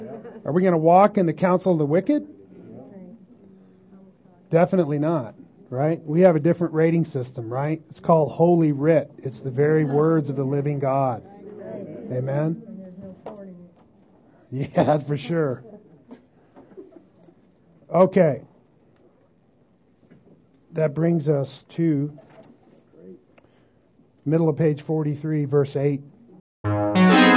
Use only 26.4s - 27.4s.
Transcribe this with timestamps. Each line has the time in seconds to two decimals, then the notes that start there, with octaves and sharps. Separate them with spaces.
26.64 G#2
26.95 F#3
27.09 B3 C4 D#4 G#4 A4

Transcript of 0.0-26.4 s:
Are we going to walk in the counsel of the wicked? Definitely not. Right? We have a different rating system, right? It's called Holy Writ. It's the very words of the living God. Amen. And there's no porn in it. Yeah, that's for sure. Okay. That brings us to middle of page 43, verse 8.